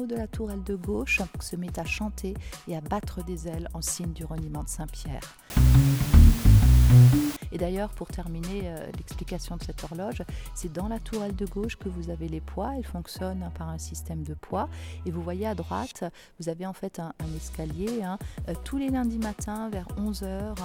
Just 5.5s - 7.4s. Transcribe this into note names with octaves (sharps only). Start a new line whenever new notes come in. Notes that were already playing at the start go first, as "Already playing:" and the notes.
B1
C#3
D3
D1
A#3
G#1
B1
B2
D4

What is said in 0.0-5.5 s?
haut de la tourelle de gauche, se met à chanter et à battre des ailes en signe du reniement de Saint-Pierre.